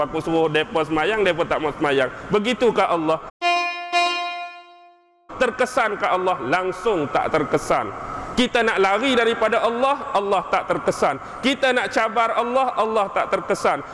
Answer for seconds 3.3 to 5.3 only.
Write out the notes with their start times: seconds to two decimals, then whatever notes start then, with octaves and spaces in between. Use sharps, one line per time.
3.42 F4
3.93 F4